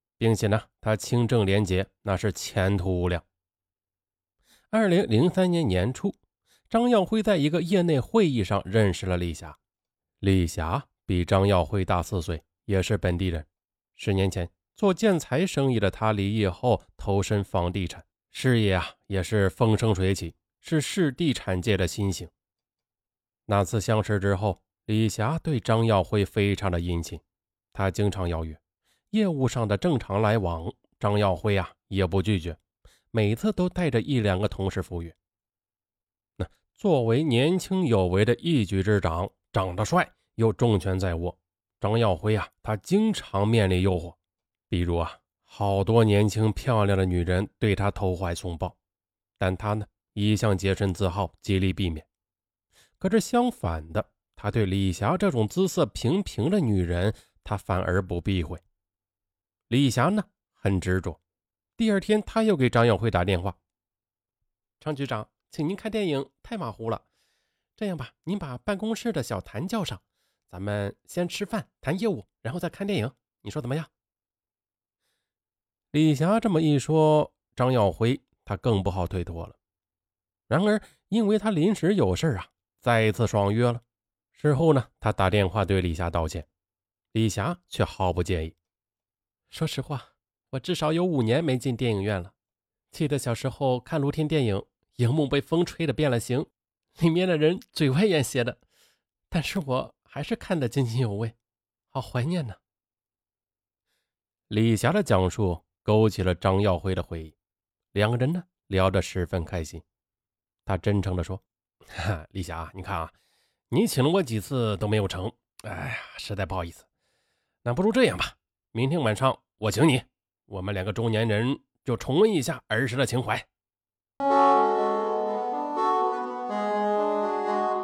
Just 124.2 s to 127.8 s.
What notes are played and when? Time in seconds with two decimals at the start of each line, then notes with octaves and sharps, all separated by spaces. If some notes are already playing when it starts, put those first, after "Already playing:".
Already playing: C#4
124.30 F#4 A4
124.55 G#3
124.78 G#3
125.03 B3
125.27 B3
125.52 D4
125.76 F#4 A4
126.01 B3
126.12 B4
126.25 B3
126.49 G#3 G#4
126.73 G#3
126.97 D4
127.22 F#4
127.46 G#3